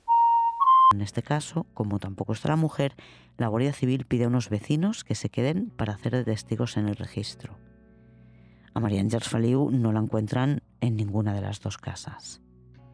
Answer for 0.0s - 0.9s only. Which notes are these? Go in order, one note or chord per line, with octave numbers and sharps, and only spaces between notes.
A#5
C#6
C6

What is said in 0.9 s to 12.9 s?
en este caso, como tampoco está la mujer, la Guardia Civil pide a unos vecinos que se queden para hacer de testigos en el registro. A María Ángeles Faliu no la encuentran en ninguna de las dos casas.